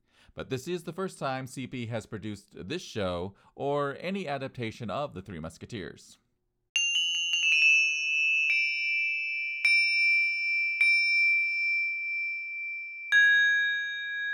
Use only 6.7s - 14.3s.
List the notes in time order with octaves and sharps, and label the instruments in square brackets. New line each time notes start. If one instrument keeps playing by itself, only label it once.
[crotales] F7
F#7
F7
F7
E7
D#7
E7
D7
D7
D7
G#6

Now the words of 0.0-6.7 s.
But this is the first time CP has produced this show or any adaptation of The Three Musketeers.